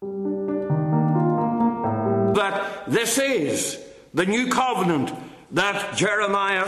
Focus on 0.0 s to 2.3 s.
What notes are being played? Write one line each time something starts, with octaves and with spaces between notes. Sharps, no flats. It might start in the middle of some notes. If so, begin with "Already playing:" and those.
G3
D4
D4
D#3
A#3
F4
A#3
A#3
A2
G3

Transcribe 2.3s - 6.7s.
that this is the new covenant that Jeremiah